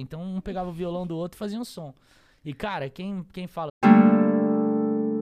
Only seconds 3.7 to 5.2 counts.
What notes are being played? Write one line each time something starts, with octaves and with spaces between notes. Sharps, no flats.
D3 G3 A3 A#3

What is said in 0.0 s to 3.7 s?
Então um pegava o violão do outro e fazia um som. E cara, quem, quem fala?